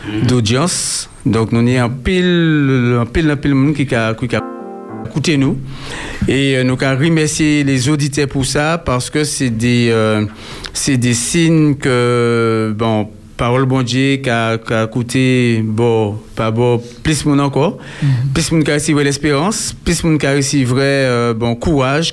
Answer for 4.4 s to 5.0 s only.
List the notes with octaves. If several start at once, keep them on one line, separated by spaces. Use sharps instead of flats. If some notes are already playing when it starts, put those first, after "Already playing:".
Already playing: A#3 C4 F4
G3
A2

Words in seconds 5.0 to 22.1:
écouté nous. Et euh, nous avons remercié les auditeurs pour ça parce que c'est des, euh, c'est des signes que, bon, parole bon Dieu qui a, qui a coûté bon pas bon plus mon encore plus mon qui a reçu l'espérance plus mon qui a reçu vrai euh, bon courage